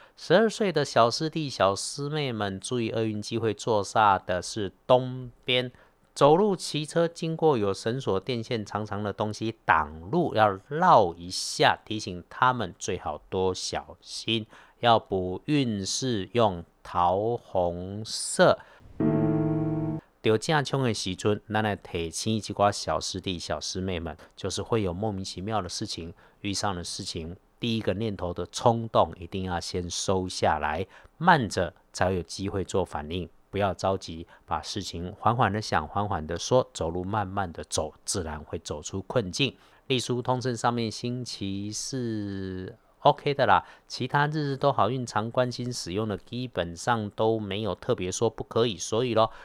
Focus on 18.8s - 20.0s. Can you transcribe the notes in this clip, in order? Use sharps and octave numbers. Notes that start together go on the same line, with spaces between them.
A2 D#3 A3 A#3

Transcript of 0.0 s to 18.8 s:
十二岁的小师弟、小师妹们，注意厄运机会，坐煞的是东边。走路、骑车经过有绳索、电线长长的东西挡路，要绕一下，提醒他们最好多小心。要补运势用桃红色。